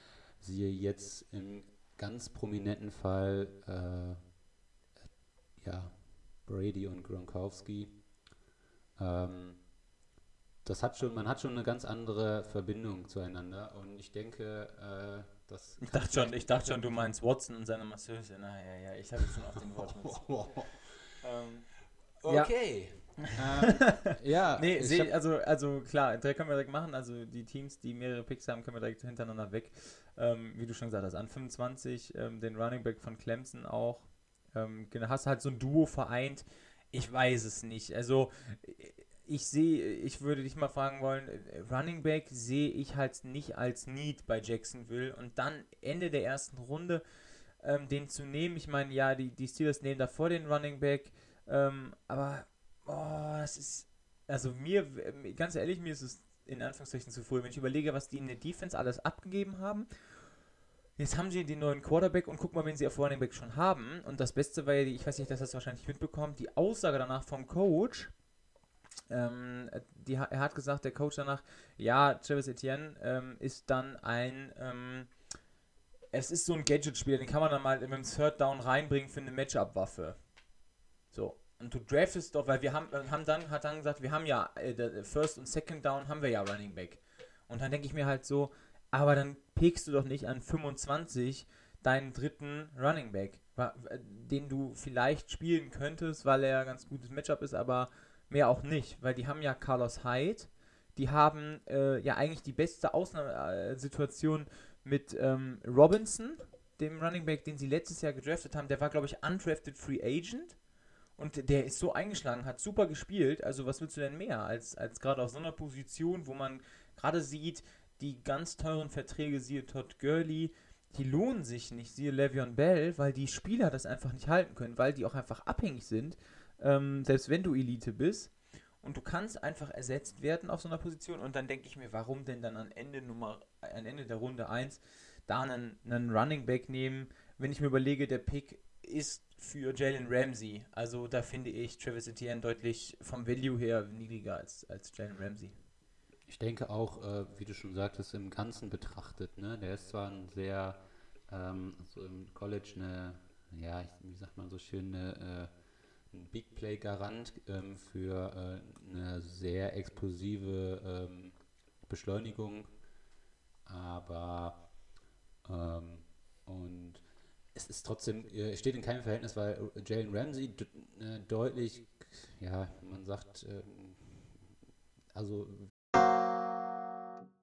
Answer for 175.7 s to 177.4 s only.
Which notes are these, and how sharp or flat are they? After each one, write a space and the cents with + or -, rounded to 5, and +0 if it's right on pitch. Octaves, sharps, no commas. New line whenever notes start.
F#3 +0 A#3 +0 C5 +0